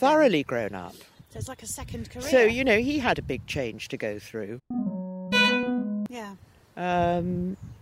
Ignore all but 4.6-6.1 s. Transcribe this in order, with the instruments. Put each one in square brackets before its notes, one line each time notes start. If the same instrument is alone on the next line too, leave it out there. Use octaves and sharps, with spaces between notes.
[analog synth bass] B3
G#3
F#3
[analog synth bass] G#3 [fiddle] B4
[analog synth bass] B3
B3
G#3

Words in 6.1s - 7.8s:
Yeah. Um,